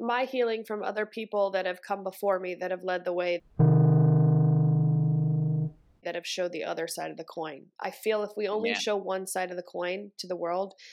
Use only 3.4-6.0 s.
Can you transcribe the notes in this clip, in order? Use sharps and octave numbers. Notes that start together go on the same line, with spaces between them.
C3 D#3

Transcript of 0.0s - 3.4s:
my healing from other people that have come before me that have led the way